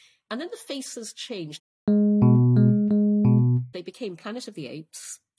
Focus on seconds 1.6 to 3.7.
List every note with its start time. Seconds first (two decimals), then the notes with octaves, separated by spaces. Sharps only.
1.88 G#3
2.22 B2
2.56 G#3
2.91 G#3
3.25 B2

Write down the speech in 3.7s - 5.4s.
They became Planet of the Apes